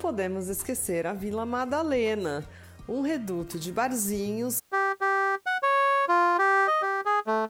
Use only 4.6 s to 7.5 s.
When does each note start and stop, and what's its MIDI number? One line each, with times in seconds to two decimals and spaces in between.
4.72 4.92 67
5.01 5.35 67
5.46 5.58 78
5.63 6.05 73
6.08 6.37 65
6.39 6.67 67
6.67 6.82 75
6.82 7.01 67
7.05 7.19 68
7.27 7.45 57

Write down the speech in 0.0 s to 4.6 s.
podemos esquecer a Vila Madalena, um reduto de barzinhos,